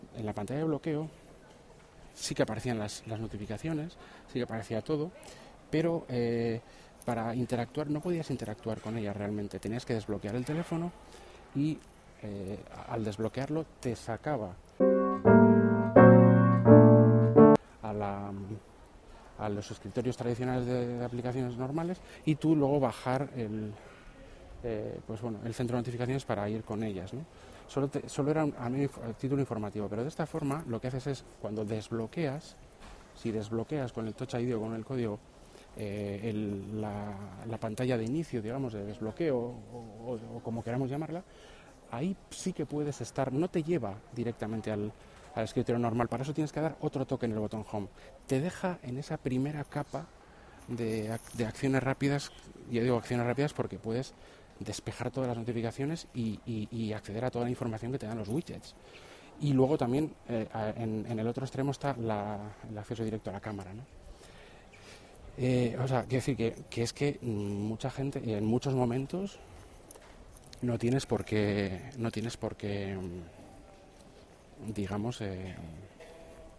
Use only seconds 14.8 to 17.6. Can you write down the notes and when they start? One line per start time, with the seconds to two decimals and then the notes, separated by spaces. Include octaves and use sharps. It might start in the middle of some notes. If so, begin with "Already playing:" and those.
Already playing: G3 C4 F#4 C5
15.25 A2 G3 A#3
15.96 A#2 F#3 C4 F#4 C5
16.65 A#2 A3 D4
17.36 D3 A3 D4